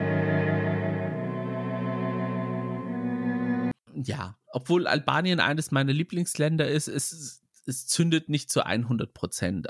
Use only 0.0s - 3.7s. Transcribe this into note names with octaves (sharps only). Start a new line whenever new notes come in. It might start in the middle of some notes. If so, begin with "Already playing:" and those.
Already playing: G#2 D#3 F#3 A3 C#4
B2 F#3 A3 C4
A#2 F#3 B3